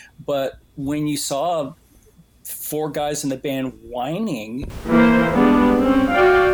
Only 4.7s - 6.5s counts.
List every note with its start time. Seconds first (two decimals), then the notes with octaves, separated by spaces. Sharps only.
4.90 E3 A#3 C5
5.34 G3 G#3 B3 D4
5.79 C4 C#4
6.13 F#4 D5 F5 G5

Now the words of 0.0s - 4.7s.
But when you saw four guys in the band whining.